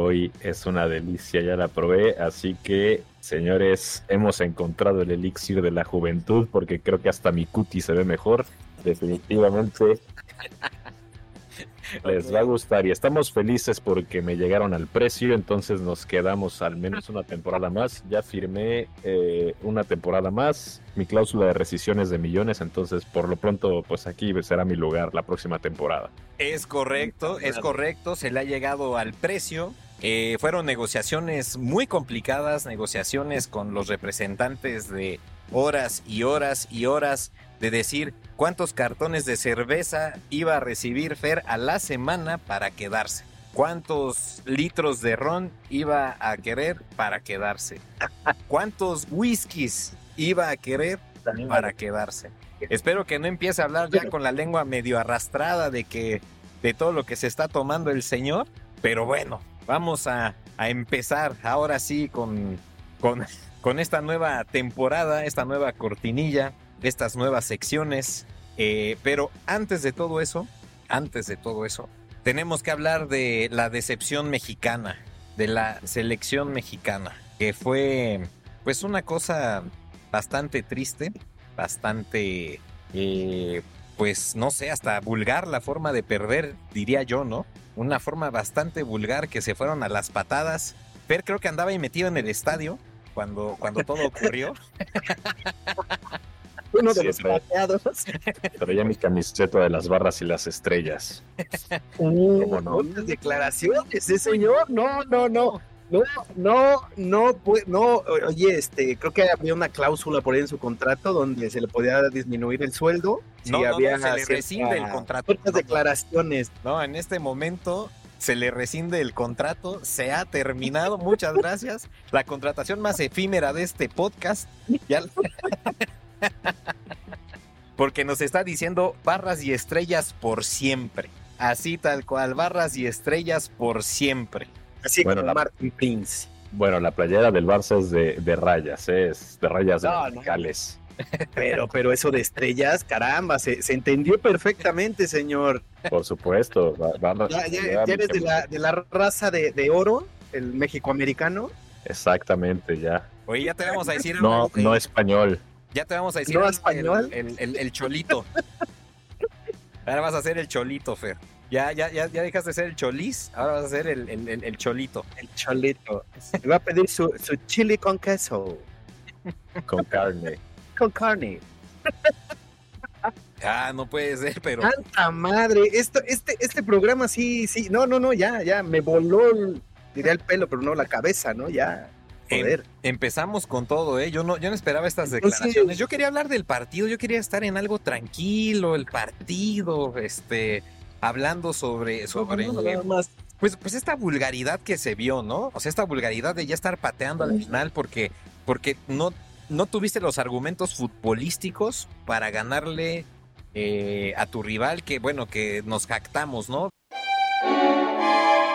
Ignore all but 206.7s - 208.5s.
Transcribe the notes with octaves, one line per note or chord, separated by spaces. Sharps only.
G5
A3 C#4 D4 F#4
E4 D5 G#5 C6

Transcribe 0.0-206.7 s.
hoy. Es una delicia, ya la probé. Así que, señores, hemos encontrado el elixir de la juventud porque creo que hasta mi cuti se ve mejor. Definitivamente les va a gustar y estamos felices porque me llegaron al precio, entonces nos quedamos al menos una temporada más. Ya firmé eh, una temporada más, mi cláusula de rescisión es de millones, entonces por lo pronto pues aquí será mi lugar la próxima temporada. Es correcto, es correcto, se le ha llegado al precio. Eh, fueron negociaciones muy complicadas, negociaciones con los representantes de horas y horas y horas de decir cuántos cartones de cerveza iba a recibir Fer a la semana para quedarse. ¿Cuántos litros de ron iba a querer para quedarse? ¿Cuántos whiskies iba a querer para quedarse? Espero que no empiece a hablar ya con la lengua medio arrastrada de que de todo lo que se está tomando el señor. Pero bueno, vamos a, a empezar ahora sí con, con, con esta nueva temporada, esta nueva cortinilla, estas nuevas secciones. Eh, pero antes de todo eso, antes de todo eso, tenemos que hablar de la decepción mexicana, de la selección mexicana, que fue pues una cosa bastante triste, bastante, eh, pues no sé, hasta vulgar la forma de perder, diría yo, ¿no? Una forma bastante vulgar que se fueron a las patadas. Fer creo que andaba ahí metido en el estadio cuando, cuando todo ocurrió. Uno de los trae- pateados. Traía mi camiseta de las barras y las estrellas. Uh, ¿Cómo no? ¿Cuántas declaraciones, ese señor? No, no, no. No, no, no, no, oye, este, creo que había una cláusula por ahí en su contrato donde se le podía disminuir el sueldo. No, si había se le rescinde el contrato. declaraciones. No, en este momento se le rescinde el contrato, se ha terminado, muchas gracias. La contratación más efímera de este podcast. Porque nos está diciendo barras y estrellas por siempre. Así tal cual, barras y estrellas por siempre. Así bueno, como Martin Prince. Bueno, la playera del Barça es de, rayas, ¿eh? es de rayas radicales. Pero, pero eso de estrellas, caramba, se, entendió perfectamente, señor. Por supuesto. ya, eres de la, de la raza de, oro, el México-americano. Exactamente, ya. Oye, ya te vamos a decir. No, no español. Ya te vamos a decir. ¿No español? El, el, cholito. Ahora vas a ser el cholito, Fer. Ya, ya, ya, ya dejaste de ser el choliz, ahora vas a ser el, el, cholito. El cholito. Me va a pedir su, su chili con queso. Con carne. Con carne. Ah, no puede ser, pero. ¡Santa madre! Esto, este, este programa sí, sí. No, no, no, ya, ya. Me voló, diría el pelo, pero no la cabeza, ¿no? Ya. Em, empezamos con todo, ¿eh? Yo no, yo no esperaba estas declaraciones. Yo quería hablar del partido, yo quería estar en algo tranquilo, el partido, este hablando sobre, sobre pues, pues esta vulgaridad que se vio, ¿no? O sea, esta vulgaridad de ya estar pateando al final porque, porque no, no tuviste los argumentos futbolísticos para ganarle eh, a tu rival, que bueno, que nos jactamos, ¿no?